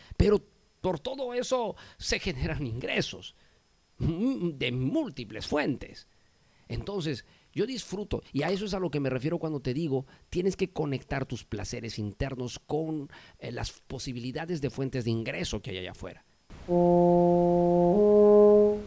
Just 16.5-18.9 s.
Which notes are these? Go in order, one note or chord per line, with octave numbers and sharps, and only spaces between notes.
F3
G#3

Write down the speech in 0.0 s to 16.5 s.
Pero por todo eso se generan ingresos de múltiples fuentes. Entonces, yo disfruto, y a eso es a lo que me refiero cuando te digo, tienes que conectar tus placeres internos con eh, las posibilidades de fuentes de ingreso que hay allá afuera.